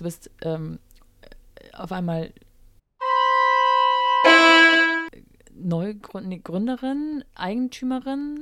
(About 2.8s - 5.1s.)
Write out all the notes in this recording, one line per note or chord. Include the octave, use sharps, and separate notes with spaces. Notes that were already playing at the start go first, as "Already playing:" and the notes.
C5 B5
E4